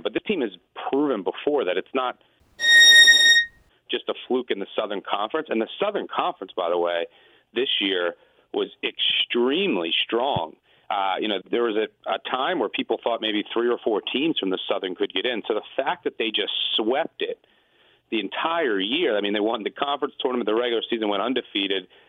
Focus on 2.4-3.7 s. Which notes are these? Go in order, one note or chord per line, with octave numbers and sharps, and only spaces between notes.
A#6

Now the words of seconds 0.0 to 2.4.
But this team has proven before that it's not